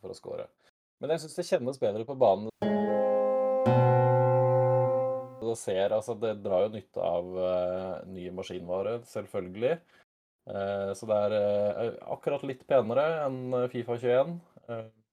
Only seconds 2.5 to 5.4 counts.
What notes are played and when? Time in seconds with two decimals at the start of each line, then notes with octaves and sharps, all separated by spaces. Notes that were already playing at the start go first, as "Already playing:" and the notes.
2.62 A2 G#3
2.88 C4
3.66 B2